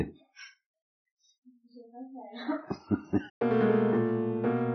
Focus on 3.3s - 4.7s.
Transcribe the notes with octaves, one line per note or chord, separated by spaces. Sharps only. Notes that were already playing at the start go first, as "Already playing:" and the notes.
B2 A#3
A3
G#3
A3
A#2
B2 A#3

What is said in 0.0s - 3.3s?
je sais pas faire.